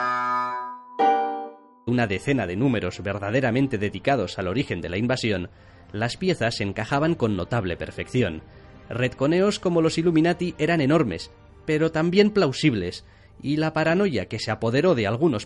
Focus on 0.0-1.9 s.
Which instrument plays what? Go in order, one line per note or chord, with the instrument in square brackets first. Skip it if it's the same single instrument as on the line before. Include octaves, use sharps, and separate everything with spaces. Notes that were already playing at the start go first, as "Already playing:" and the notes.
Already playing: [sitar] B2
[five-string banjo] A#3 D4 G4 A#4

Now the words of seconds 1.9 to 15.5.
una decena de números verdaderamente dedicados al origen de la invasión, las piezas encajaban con notable perfección. Redconeos como los Illuminati eran enormes, pero también plausibles, y la paranoia que se apoderó de algunos